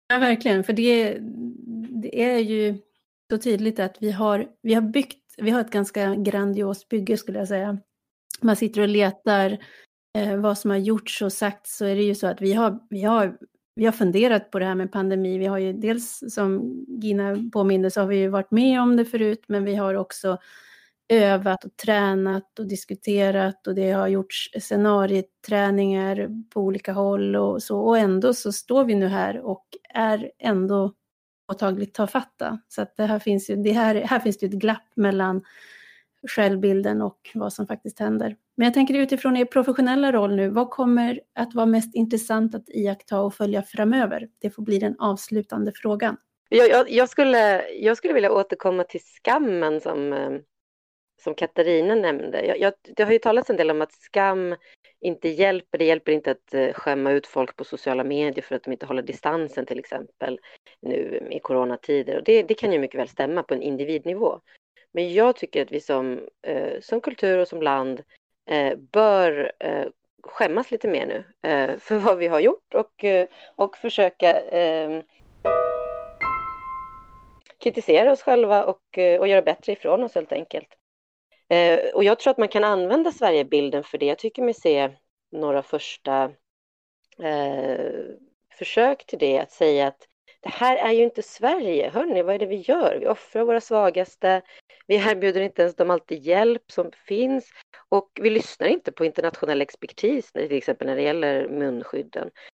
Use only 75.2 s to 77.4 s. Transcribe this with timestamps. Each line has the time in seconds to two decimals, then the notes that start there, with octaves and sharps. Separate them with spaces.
75.45 B4 D#5 E5 D6 D#6
76.21 C6 E6 C7